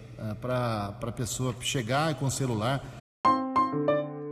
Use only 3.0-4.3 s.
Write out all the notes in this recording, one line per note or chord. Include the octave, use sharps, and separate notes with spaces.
C4 C6
C6
D3
D5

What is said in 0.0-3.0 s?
eh, para a pessoa chegar com o celular